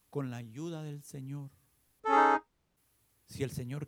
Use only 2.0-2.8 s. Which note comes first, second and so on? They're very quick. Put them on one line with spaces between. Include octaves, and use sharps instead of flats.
A4 C#4 G#4 D#4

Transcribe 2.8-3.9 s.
si el Señor